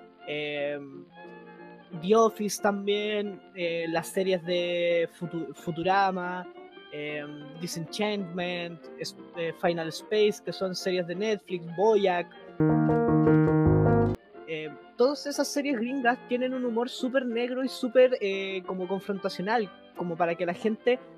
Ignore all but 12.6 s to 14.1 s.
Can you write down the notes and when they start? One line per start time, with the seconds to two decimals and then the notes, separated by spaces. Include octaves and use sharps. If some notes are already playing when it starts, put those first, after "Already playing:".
Already playing: D#3
12.69 A#3
12.89 A#3
13.08 D#3
13.27 D#3
13.47 D#3
13.66 G#1
13.86 A#3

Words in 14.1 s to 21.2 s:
eh, todas esas series gringas tienen un humor súper negro y súper como confrontacional, como para que la gente